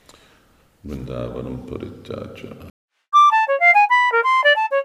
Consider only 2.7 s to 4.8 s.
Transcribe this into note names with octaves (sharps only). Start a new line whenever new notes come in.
D6
A5
C#5
F5
G#5
B5
A#4
C6
D5
A5
C#5